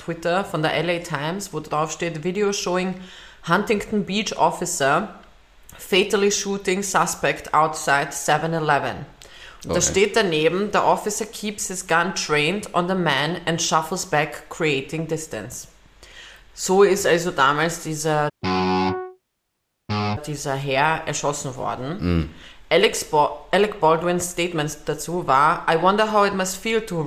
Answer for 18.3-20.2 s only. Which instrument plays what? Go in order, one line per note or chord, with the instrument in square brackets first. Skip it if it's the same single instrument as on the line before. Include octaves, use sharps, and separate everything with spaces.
[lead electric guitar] F#2 [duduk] F#4
[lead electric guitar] G#2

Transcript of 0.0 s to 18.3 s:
Twitter von der LA Times, wo drauf steht, Video showing Huntington Beach Officer fatally shooting suspect outside 7-Eleven. Und da Okay. steht daneben, the officer keeps his gun trained on the man and shuffles back, creating distance. So ist also damals dieser,